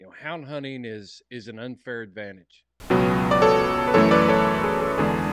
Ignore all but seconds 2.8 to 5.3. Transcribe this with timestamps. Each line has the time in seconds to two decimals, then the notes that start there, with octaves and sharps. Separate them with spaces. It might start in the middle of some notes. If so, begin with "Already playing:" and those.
2.90 C#2 B2 F#3 B3
3.31 D5
3.42 A4 C#5
3.88 B4
3.94 F#2 E3 A3 A4 C#5
4.11 B4 D5
4.29 A4 C#5
4.64 G#4
4.80 A4
4.98 E2 D3 G#3 D4 G#4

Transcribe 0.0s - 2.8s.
know, hound hunting is is an unfair advantage.